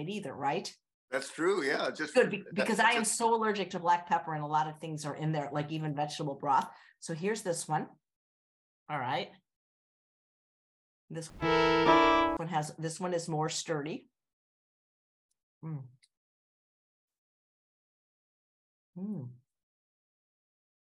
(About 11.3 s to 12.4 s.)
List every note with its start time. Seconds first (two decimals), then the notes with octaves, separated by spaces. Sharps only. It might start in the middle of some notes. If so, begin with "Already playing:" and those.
11.42 E3 E4 A4 A#4
11.86 D4 E4 C#5 G#5 D6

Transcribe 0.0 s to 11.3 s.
it either, right? That's true. Yeah. Just good because I am so allergic to black pepper and a lot of things are in there, like even vegetable broth. So here's this one. All right. This